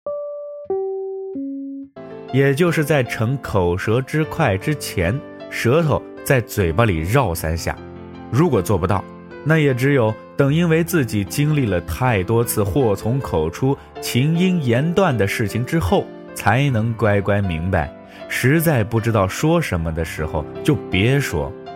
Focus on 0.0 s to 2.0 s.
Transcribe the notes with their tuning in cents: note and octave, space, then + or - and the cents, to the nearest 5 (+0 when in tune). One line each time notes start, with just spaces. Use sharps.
D5 -15
G4 -30
C#4 -20